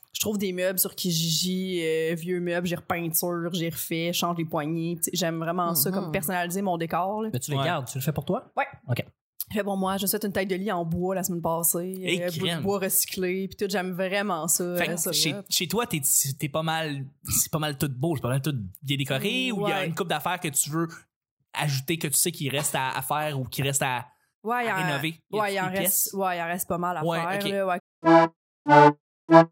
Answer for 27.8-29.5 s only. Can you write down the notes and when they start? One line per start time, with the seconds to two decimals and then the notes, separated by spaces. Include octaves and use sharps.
28.05 E3 E4
28.68 D3 D4
29.31 E3 E4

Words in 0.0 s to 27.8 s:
Je trouve des meubles sur Kijiji, euh, vieux meubles, j'ai repeinture, j'ai refait, je change les poignées. J'aime vraiment ça, Mhm. comme personnaliser mon décor. Là. Mais tu les Ouais. gardes, tu le fais pour toi? Je fais, bon, moi, je me suis fait une taille de lit en bois la semaine passée. Et euh, bout de bois recyclé, puis tout, j'aime vraiment ça. Fait que euh, ça, chez, là. chez toi, t'es, t'es pas mal, c'est pas mal tout beau, c'est pas mal tout bien décoré, ou il y a Ouais. une coupe d'affaires que tu veux ajouter, que tu sais qu'il reste à, à faire ou qu'il reste à, Ouais, il à en- rénover. Ouais, il en reste, ouais, il en reste pas mal à Ouais, faire, là, ouais,